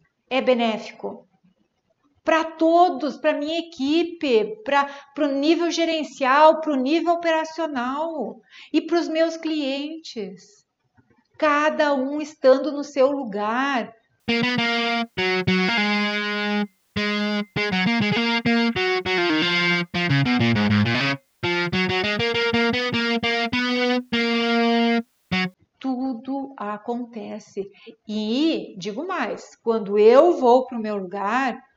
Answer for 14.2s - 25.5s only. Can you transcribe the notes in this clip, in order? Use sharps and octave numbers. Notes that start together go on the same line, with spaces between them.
A#3
B3
A#3
F#3
F#3
A#3
G#3
G#3
G#3
F#3
A#3
G#3
G#3
A#3
A#3
F#3
F#3
F3
D#3
F3
F3
C#3
B2
A#2
G#2
G#2
A#2
B2
C#3
F3
F#3
F#3
G#3
A#3
A#3
A#3
B3
A#3
A#3
B3
A#3
F#3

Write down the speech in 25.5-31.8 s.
tudo acontece. E digo mais: quando eu vou para o meu lugar,